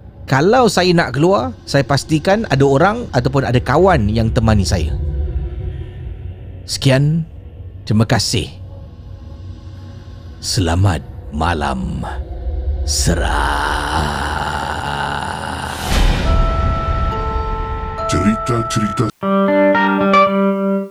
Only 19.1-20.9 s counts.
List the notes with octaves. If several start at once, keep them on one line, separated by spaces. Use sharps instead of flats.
G3
D4
G3 A#4
G3
D5
G3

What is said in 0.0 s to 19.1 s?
kalau saya nak keluar, saya pastikan ada orang ataupun ada kawan yang temani saya. Sekian, terima kasih. Selamat malam. Serah. Cerita-cerita